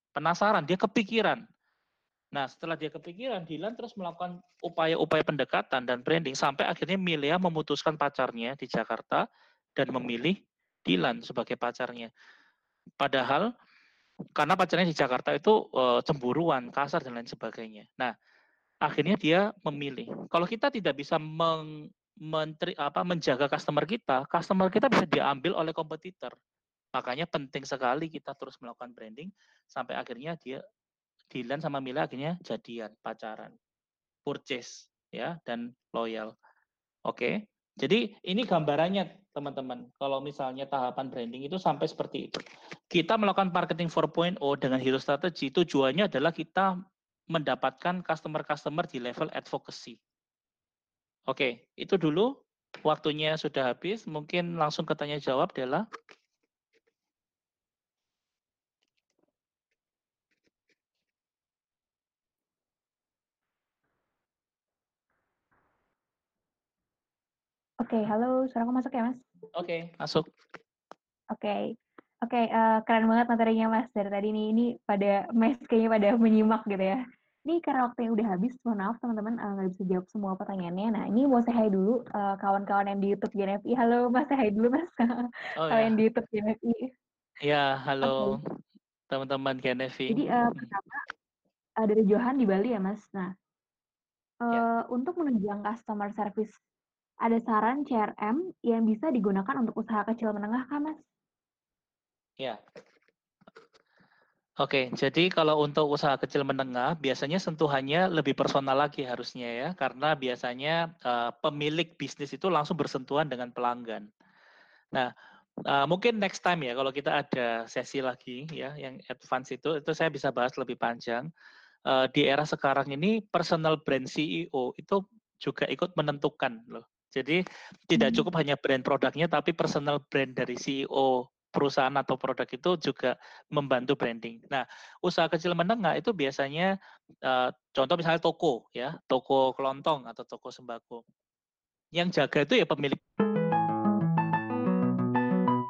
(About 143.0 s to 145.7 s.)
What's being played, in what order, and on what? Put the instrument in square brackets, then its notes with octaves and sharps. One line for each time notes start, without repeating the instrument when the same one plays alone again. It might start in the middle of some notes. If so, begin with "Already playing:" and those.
[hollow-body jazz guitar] G#3 A4
E3 B4
A2 G#5
A2
G#3
E3
A2 A5
A2 A5
B3
F#3
B2
B2
B3 A5
F#3
B2 B5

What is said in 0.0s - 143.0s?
Penasaran, dia kepikiran. Nah, setelah dia kepikiran, Dilan terus melakukan upaya-upaya pendekatan dan branding sampai akhirnya Milea memutuskan pacarnya di Jakarta dan memilih Dilan sebagai pacarnya. Padahal karena pacarnya di Jakarta itu e, cemburuan, kasar dan lain sebagainya. Nah, akhirnya dia memilih. Kalau kita tidak bisa meng, menteri, apa, menjaga customer kita, customer kita bisa diambil oleh kompetitor. Makanya penting sekali kita terus melakukan branding sampai akhirnya dia Dylan sama Mila akhirnya jadian, pacaran, purchase ya dan loyal. Oke. Jadi ini gambarannya teman-teman. Kalau misalnya tahapan branding itu sampai seperti itu. Kita melakukan marketing 4.0 dengan hero strategy tujuannya adalah kita mendapatkan customer-customer di level advocacy. Oke, itu dulu waktunya sudah habis. Mungkin langsung ke tanya jawab adalah Oke, halo, suaraku masuk ya, Mas? Oke, masuk. Oke. Oke, uh, keren banget materinya, Mas. Dari tadi nih, ini pada mes kayaknya pada menyimak gitu ya. Ini karena waktu yang udah habis, mohon maaf teman-teman uh, nggak bisa jawab semua pertanyaannya. Nah, ini mau saya hai dulu uh, kawan-kawan yang di YouTube GNFI. Halo, Mas, saya hai dulu, Mas. Oh, ya. yang di YouTube GNFI. Ya, halo teman-teman GNFI. Jadi uh, pertama uh, dari Johan di Bali ya, Mas. Nah, uh, ya. untuk menunjang customer service ada saran CRM yang bisa digunakan untuk usaha kecil menengah kan, Mas? Ya. Oke, jadi kalau untuk usaha kecil menengah, biasanya sentuhannya lebih personal lagi harusnya ya, karena biasanya uh, pemilik bisnis itu langsung bersentuhan dengan pelanggan. Nah, uh, mungkin next time ya, kalau kita ada sesi lagi ya, yang advance itu, itu saya bisa bahas lebih panjang. Uh, di era sekarang ini, personal brand CEO itu juga ikut menentukan loh. Jadi tidak hmm. cukup hanya brand produknya, tapi personal brand dari CEO perusahaan atau produk itu juga membantu branding. Nah, usaha kecil menengah itu biasanya uh, contoh misalnya toko ya, toko kelontong atau toko sembako. Yang jaga itu ya pemilik